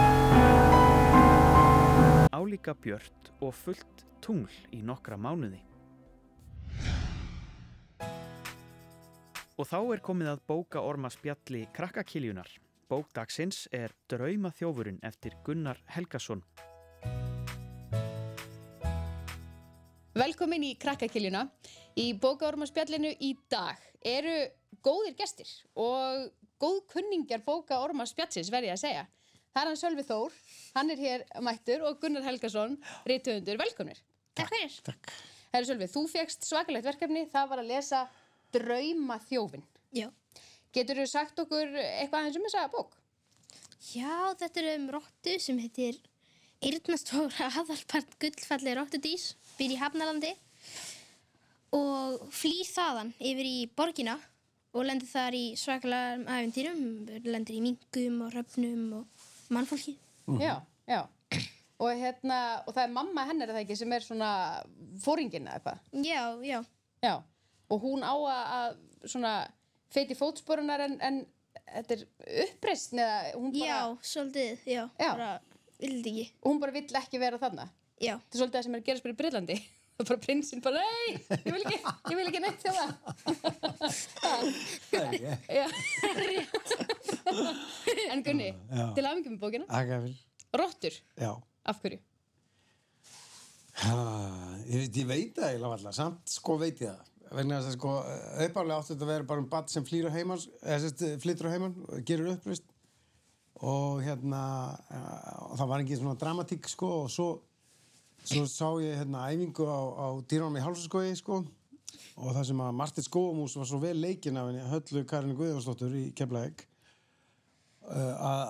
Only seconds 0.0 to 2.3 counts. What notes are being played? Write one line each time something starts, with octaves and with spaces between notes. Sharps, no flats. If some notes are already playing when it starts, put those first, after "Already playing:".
Already playing: F1 G#5
D#2 D#3 B3
F1 B5
D#2 D#3 B3 C6
F1 C6
D#2 D#3 B3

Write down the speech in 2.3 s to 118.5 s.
álíka björt og fullt tungl í nokkra mánuði. Og þá er komið að bóka orma spjalli krakkakiljunar. Bókdagsins er Drauma þjófurinn eftir Gunnar Helgason. Velkomin í krakkakiljuna. Í bókaormaspjallinu í dag eru góðir gestir og góð kunningjar bókaormaspjallsins verði að segja. Það er hann Sölvi Þór, hann er hér mættur og Gunnar Helgason, rítuðundur. Velkomnir. Takk fyrir. Takk. Herri Sölvi, þú fegst svakalegt verkefni, það var að lesa Drauma þjófin. Já. Getur þú sagt okkur eitthvað aðeins um þessa bók? Já, þetta er um róttu sem heitir Yrnastóra aðalpart gullfalli róttudís, býr í Hafnalandi og flýr þaðan yfir í borgina og lendir þar í svakalega æfintýrum, lendir í mingum og röfnum og mannfólki. Já, já. Og, hérna, og það er mamma hennar, er það ekki, sem er svona fóringin eða eitthvað? Já, já. Já, og hún á að svona feiti fótsporunar en, en þetta er hún bara... Já, svolítið, já. Já. Bara, vildi ekki. Og hún bara vill ekki vera þarna. Já. Þetta er svolítið það sem er að gerast bara í Breitlandi. Og bara prinsinn bara, nei, ég vil ekki, ég vil ekki neitt hjá það. Já, rétt. En Gunni, Já. til aðmyggjum með bókina. Akafil, Rottur, já. af hverju? Ha, ég, veit- ég það eiginlega alltaf, samt sko veit ég það. Vegna þess að sko, uppálega átti þetta að vera bara um badd sem flýr á heimann, flyttur á heimann, og gerir uppreist. Og hérna, og það var ekki svona dramatík sko, og svo svo sá ég hérna æfingu á, á dýránum í Hálsaskói sko og það sem að Martin Skóamús var svo vel leikinn af henni höllu Karin Guðjónsdóttur í Keflavík uh, að,